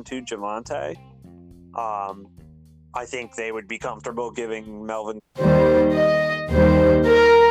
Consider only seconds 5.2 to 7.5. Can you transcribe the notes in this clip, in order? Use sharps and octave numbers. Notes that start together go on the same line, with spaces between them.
D#2 D#3 G3 C5
D#5
D#2 D#3 G3 C5
A#4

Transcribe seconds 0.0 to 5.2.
to Javonte, um, I think they would be comfortable giving Melvin